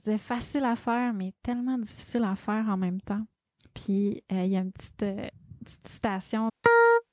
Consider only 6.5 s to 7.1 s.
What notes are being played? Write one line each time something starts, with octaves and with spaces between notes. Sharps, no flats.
A#4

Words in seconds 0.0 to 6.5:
disais, facile à faire, mais tellement difficile à faire en même temps. Puis, euh, il y a une petite, euh, citation